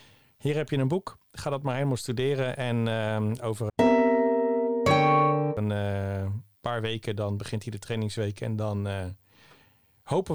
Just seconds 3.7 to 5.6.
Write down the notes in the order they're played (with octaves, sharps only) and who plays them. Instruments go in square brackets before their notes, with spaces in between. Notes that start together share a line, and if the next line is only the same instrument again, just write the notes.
[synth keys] B3 C4 G4 [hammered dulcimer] A#4 [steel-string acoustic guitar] E5
[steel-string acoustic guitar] D3 G5 [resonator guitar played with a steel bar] C#5